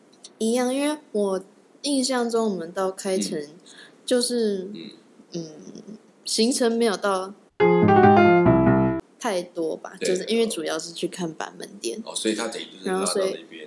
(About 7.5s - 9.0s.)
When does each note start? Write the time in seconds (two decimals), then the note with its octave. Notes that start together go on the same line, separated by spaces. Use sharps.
7.60 F3 G#4
7.82 G#2
7.88 G4
7.96 F#4
8.03 G#2 G4
8.16 F4
8.25 F3
8.45 C2 E4
8.66 C2